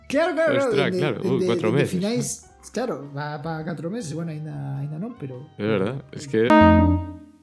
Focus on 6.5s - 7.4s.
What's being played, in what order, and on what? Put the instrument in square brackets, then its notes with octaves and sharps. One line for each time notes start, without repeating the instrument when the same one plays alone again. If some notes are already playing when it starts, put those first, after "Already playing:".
Already playing: [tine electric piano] A3 [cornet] D#4
[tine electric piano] F2
D4